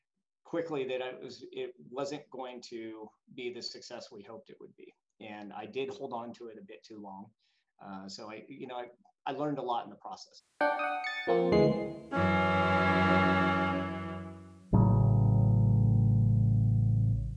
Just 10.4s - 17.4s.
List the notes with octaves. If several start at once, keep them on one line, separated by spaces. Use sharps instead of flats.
D4 F#5 G5
F#5 D#6
A6 C#7
F3 A#3 C4
D2 E3 G#3 C7
F#2 E3 C#4
A1 A2 C#3 F#3